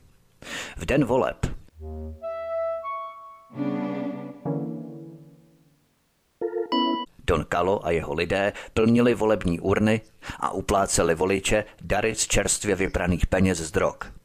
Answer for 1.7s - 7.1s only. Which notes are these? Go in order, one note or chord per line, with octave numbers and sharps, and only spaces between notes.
D#2
E5
C#6
C#3 G3 B3 D4
D3 E3 A#3 C#4
F4 A4 A#4
B3 C#4 E4 B5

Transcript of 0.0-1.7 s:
V den voleb